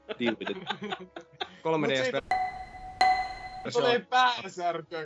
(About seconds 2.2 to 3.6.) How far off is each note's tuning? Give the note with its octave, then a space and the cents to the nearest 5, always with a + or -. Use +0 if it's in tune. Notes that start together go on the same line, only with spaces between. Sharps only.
F#5 +15
F#5 +20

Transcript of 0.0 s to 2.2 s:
Deal with it. 3DS-versio.